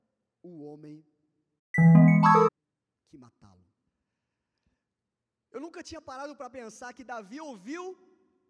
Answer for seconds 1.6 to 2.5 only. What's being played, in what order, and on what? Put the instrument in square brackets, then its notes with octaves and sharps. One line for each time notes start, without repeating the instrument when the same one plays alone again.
[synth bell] E3 B6
G#3 B3
C#7
A5 B5 C#6 D#6 E6 G#6
A4 A#4 D#6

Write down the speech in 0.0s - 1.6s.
o homem